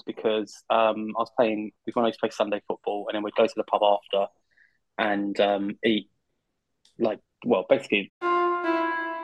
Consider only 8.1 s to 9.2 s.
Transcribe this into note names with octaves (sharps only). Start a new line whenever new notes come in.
F4
E4